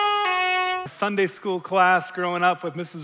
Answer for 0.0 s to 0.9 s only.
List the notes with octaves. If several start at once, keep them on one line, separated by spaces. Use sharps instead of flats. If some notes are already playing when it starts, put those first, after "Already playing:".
Already playing: G#4
F#4